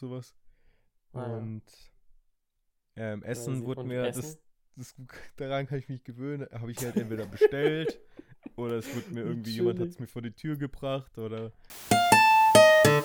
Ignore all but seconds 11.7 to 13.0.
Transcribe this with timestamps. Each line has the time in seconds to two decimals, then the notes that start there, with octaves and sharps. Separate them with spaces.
11.91 F5
12.12 A5
12.55 D#5
12.85 D3